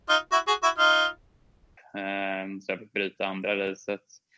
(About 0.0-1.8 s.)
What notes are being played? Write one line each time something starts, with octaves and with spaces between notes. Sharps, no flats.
D#4 F4
E4 F#4
F#4 G#4
E4 F#4
D#4 F4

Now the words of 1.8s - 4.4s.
Eh, så jag fick bryta andra racet.